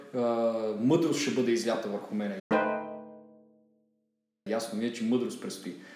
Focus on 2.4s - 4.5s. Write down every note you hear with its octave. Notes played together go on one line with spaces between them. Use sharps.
A3 D#4 B4 C5 G5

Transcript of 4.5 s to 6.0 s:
Ясно ми е, че мъдрост предстои.